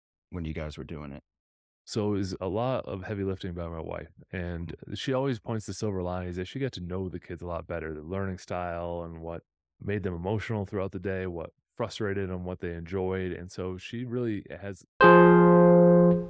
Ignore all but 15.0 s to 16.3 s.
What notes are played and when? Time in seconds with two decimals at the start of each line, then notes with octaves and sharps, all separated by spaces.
15.01 F3 G#4 C5